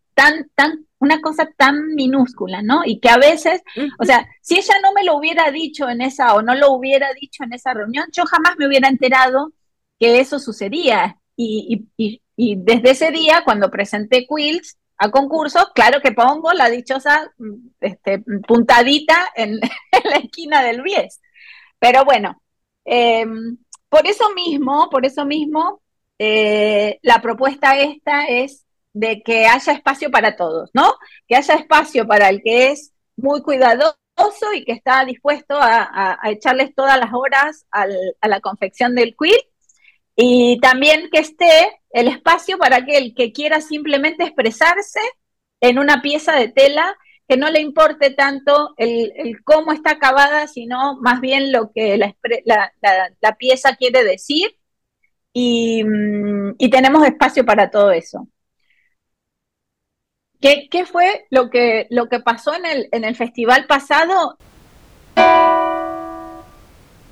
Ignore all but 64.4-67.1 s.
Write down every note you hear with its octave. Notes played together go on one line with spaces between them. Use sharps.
E4 F#4 D5 B5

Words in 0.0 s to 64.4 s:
tan, tan, una cosa tan minúscula, ¿no? Y que a veces, o sea, si ella no me lo hubiera dicho en esa, o no lo hubiera dicho en esa reunión, yo jamás me hubiera enterado que eso sucedía. Y, y, y, desde ese día, cuando presenté quills a concurso, claro que pongo la dichosa este, puntadita en, la esquina del bies. Pero bueno, eh, por eso mismo, por eso mismo, eh, la propuesta esta es de que haya espacio para todos, ¿no? Que haya espacio para el que es muy cuidadoso y que está dispuesto a, echarles todas las horas a la confección del quilt y también que esté el espacio para que el que quiera simplemente expresarse en una pieza de tela que no le importe tanto el, cómo está acabada, sino más bien lo que la, pieza quiere decir. Mm, y, tenemos espacio para todo eso. ¿Qué, qué fue lo que, lo que pasó en el, en el festival pasado?